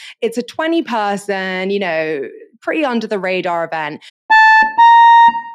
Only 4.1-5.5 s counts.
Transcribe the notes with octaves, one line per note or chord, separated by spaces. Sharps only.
A5
A#5